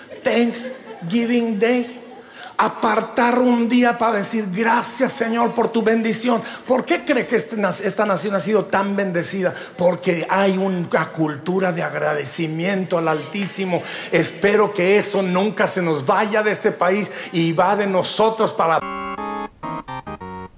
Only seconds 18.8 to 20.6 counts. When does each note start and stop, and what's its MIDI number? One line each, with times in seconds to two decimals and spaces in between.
18.81 19.15 55
18.81 19.15 61
18.81 19.15 73
18.81 19.15 84
18.81 19.15 88
18.81 19.15 89
19.18 19.46 56
19.18 19.46 61
19.18 19.46 63
19.18 19.46 68
19.18 19.46 69
19.63 19.80 51
19.63 19.80 52
19.63 19.80 58
19.63 19.80 60
19.63 19.80 61
19.63 19.80 63
19.88 19.99 48
19.88 19.99 79
19.88 19.99 81
19.88 19.99 82
19.88 19.99 86
20.07 20.15 39
20.07 20.15 56
20.07 20.15 67
20.07 20.15 75
20.21 20.46 42
20.21 20.46 70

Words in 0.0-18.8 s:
Thanksgiving Day apartar un día para decir gracias Señor por tu bendición. ¿Por qué cree que este esta nación ha sido tan bendecida? Porque hay una cultura de agradecimiento al Altísimo. Espero que eso nunca se nos vaya de este país y va de nosotros para